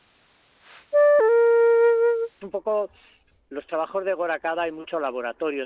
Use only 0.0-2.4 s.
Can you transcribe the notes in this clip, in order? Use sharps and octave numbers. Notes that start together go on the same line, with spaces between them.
D5
A4
A#4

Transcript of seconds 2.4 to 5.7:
un poco los trabajos de Gorakada hay mucho laboratorio